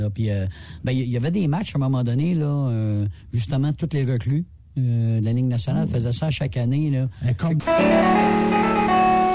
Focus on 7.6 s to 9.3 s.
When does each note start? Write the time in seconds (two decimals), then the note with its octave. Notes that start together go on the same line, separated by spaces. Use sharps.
7.67 E4
7.78 A2 F#3 D4
7.91 E4
8.03 F#4
8.15 G#4
8.52 G#4
8.63 A4
8.75 G#4
8.88 F#4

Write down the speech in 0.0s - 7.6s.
Là, puis, euh, ben, il y avait des matchs à un moment donné, là, justement, toutes les recrues euh, de la Ligue nationale faisaient ça chaque année. Là. Un combine.